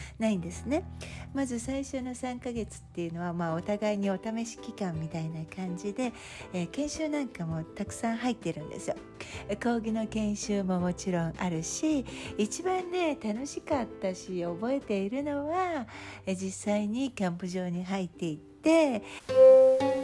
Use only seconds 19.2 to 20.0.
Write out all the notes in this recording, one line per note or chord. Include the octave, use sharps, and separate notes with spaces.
C4
C#4